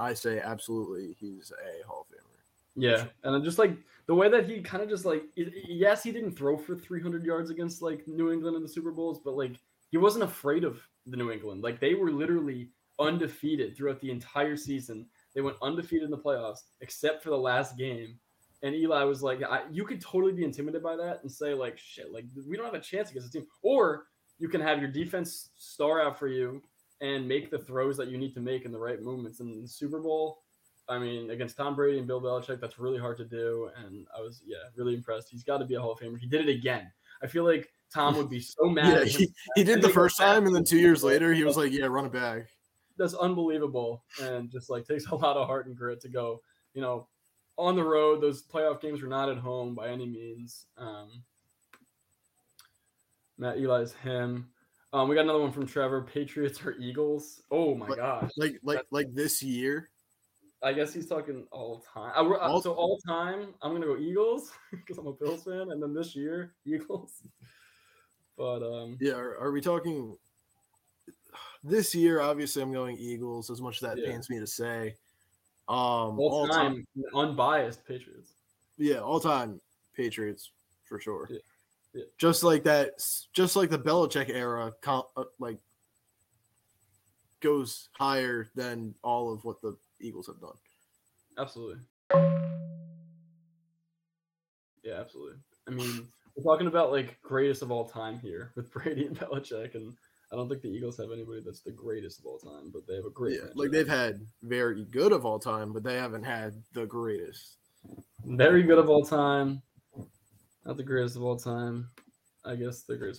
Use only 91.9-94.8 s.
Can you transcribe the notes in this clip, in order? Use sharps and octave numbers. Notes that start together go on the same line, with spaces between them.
E3 C#5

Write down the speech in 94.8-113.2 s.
yeah, absolutely. I mean, we're talking about like greatest of all time here with Brady and Belichick, and I don't think the Eagles have anybody that's the greatest of all time, but they have a great. Yeah, like they've had very good of all time, but they haven't had the greatest. very good of all time. Not the greatest of all time. I guess the greatest